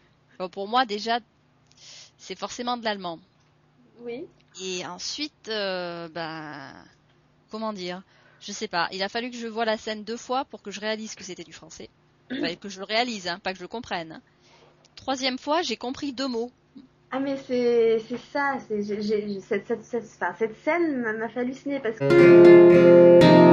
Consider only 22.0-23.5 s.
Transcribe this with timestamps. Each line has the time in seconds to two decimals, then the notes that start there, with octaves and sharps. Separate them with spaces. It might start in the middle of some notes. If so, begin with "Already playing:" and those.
Already playing: C#3
22.10 F4
22.18 C3 F3 G#3 G4
22.45 F4
22.70 C3 F3 G#3
23.21 C3 F3 A#3 D#4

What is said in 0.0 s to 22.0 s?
Bon, pour moi déjà, c'est forcément de l'allemand. Oui. Et ensuite, euh, ben, comment dire? Je sais pas. Il a fallu que je voie la scène deux fois pour que je réalise que c'était du français. Enfin, que je le réalise, hein, pas que je le comprenne. Troisième fois, j'ai compris deux mots. Ah mais c'est c'est ça, c'est cette cette cette, enfin, cette scène m'a halluciner parce